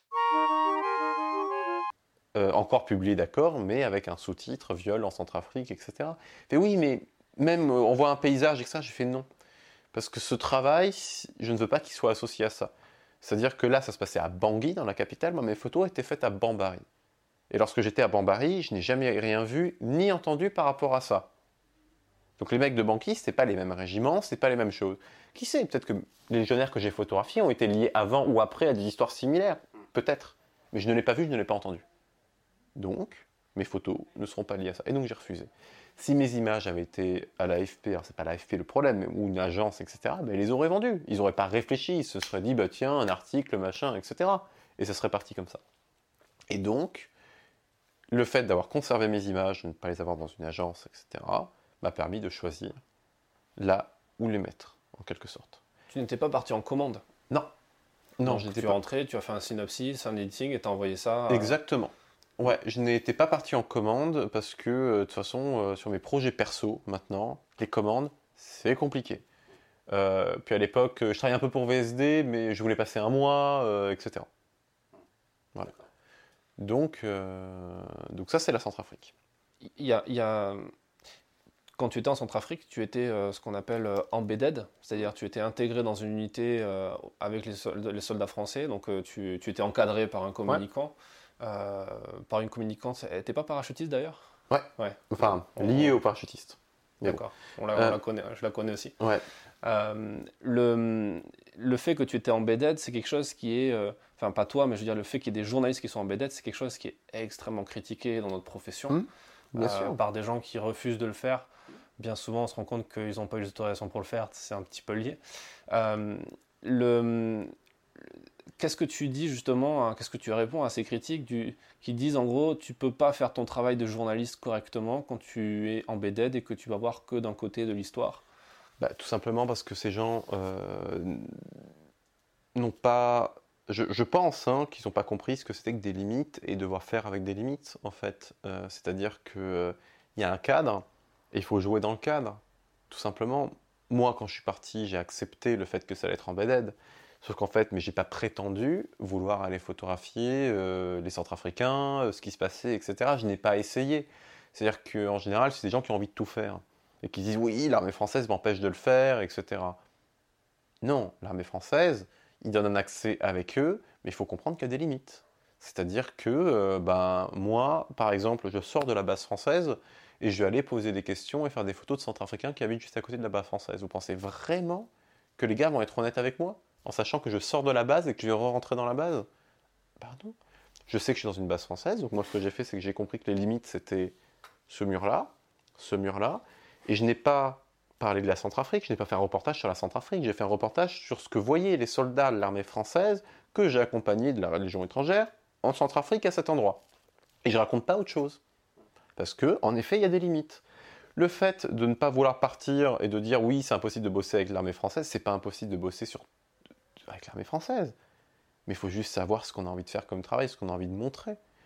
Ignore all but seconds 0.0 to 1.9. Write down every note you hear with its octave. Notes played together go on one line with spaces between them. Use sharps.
A#4 A#5 C#6
D#4
D#4
G4
A#5
A#4 G#5 C6
D#4
D#4
G4 C#6
C#5 G#5 C6
F4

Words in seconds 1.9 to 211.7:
euh, encore publiés, d'accord, mais avec un sous-titre viol en Centrafrique, etc. Mais oui, mais même euh, on voit un paysage et ça, j'ai fait non. Parce que ce travail, je ne veux pas qu'il soit associé à ça. C'est-à-dire que là, ça se passait à Bangui, dans la capitale. Moi, mes photos étaient faites à Bambari. Et lorsque j'étais à Bambari, je n'ai jamais rien vu ni entendu par rapport à ça. Donc les mecs de Bangui, c'est pas les mêmes régiments, c'est pas les mêmes choses. Qui sait, peut-être que les légionnaires que j'ai photographiés ont été liés avant ou après à des histoires similaires. Peut-être. Mais je ne l'ai pas vu, je ne l'ai pas entendu. Donc, mes photos ne seront pas liées à ça. Et donc j'ai refusé. Si mes images avaient été à l'AFP, alors c'est pas l'AFP le problème, ou une agence, etc., ben, ils les auraient vendues. Ils n'auraient pas réfléchi, ils se seraient dit, bah tiens, un article, machin, etc. Et ça serait parti comme ça. Et donc, le fait d'avoir conservé mes images, de ne pas les avoir dans une agence, etc., m'a permis de choisir là où les mettre, en quelque sorte. Tu n'étais pas parti en commande? Non. Non, je n'étais pas. Tu es rentré, tu as fait un synopsis, un editing et tu as envoyé ça. Exactement. Ouais, je n'étais pas parti en commande parce que euh, de toute façon, euh, sur mes projets perso maintenant, les commandes, c'est compliqué. Euh, puis à l'époque, je travaillais un peu pour VSD, mais je voulais passer un mois, etc. Voilà. Donc, donc ça, c'est la Centrafrique. Il y a, il y a- Quand tu étais en Centrafrique, tu étais ce qu'on appelle embedded, c'est-à-dire tu étais intégré dans une unité avec les, sol- les soldats français, donc tu, tu étais encadré par un communicant. Par une communicante, elle n'était pas parachutiste d'ailleurs? Ouais. Ouais. Enfin, On- lié aux parachutistes. Mais bon. D'accord, on la, on Euh, la connaît, je la connais aussi. Ouais. Euh, le, le fait que tu étais embedded, c'est quelque chose qui est, euh, enfin pas toi, mais je veux dire le fait qu'il y ait des journalistes qui sont embedded, c'est quelque chose qui est extrêmement critiqué dans notre profession, Mmh, Bien euh, sûr. par des gens qui refusent de le faire. Bien souvent, on se rend compte qu'ils n'ont pas eu l'autorisation pour le faire, c'est un petit peu lié. Euh, le, Qu'est-ce que tu dis justement, qu'est-ce que tu réponds à ces critiques qui disent en gros, tu peux pas faire ton travail de journaliste correctement quand tu es embedded et que tu vas voir que d'un côté de l'histoire? Bah, tout simplement parce que ces gens euh, n'ont pas. Je, pense hein, qu'ils n'ont pas compris ce que c'était que des limites et devoir faire avec des limites, en fait. Euh, C'est-à-dire qu'il y a un cadre et il faut jouer dans le cadre, tout simplement. Moi, quand je suis parti, j'ai accepté le fait que ça allait être embedded. Sauf qu'en fait, mais j'ai pas prétendu vouloir aller photographier euh, les Centrafricains, euh, ce qui se passait, etc. Je n'ai pas essayé. C'est-à-dire qu'en général, c'est des gens qui ont envie de tout faire et qui disent oui, l'armée française m'empêche de le faire, etc. Non, l'armée française, ils donnent un accès avec eux, mais il faut comprendre qu'il y a des limites. C'est-à-dire que, euh, ben, moi, par exemple, je sors de la base française et je vais aller poser des questions et faire des photos de Centrafricains qui habitent juste à côté de la base française. Vous pensez vraiment que les gars vont être honnêtes avec moi? En sachant que je sors de la base et que je vais re-rentrer dans la base Pardon? Je sais que je suis dans une base française, donc moi, ce que j'ai fait, c'est que j'ai compris que les limites, c'était ce mur-là, ce mur-là, et je n'ai pas parlé de la Centrafrique, je n'ai pas fait un reportage sur la Centrafrique, j'ai fait un reportage sur ce que voyaient les soldats de l'armée française que j'ai accompagnés de la Légion étrangère en Centrafrique à cet endroit. Et je raconte pas autre chose. Parce que, en effet, il y a des limites. Le fait de ne pas vouloir partir et de dire oui, c'est impossible de bosser avec l'armée française, c'est pas impossible de bosser sur... avec l'armée française. Mais il faut juste savoir ce qu'on a envie de faire comme travail, ce qu'on a envie de montrer.